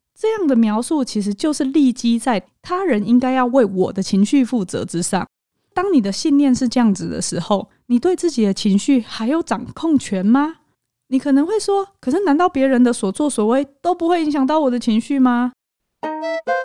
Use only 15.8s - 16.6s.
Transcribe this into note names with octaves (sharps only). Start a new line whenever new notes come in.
D#4 D#5 A#5
E5
B4 C5 F5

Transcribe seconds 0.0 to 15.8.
这样的描述其实就是立基在他人应该要为我的情绪负责之上。当你的信念是这样子的时候，你对自己的情绪还有掌控权吗？你可能会说，可是难道别人的所作所为都不会影响到我的情绪吗？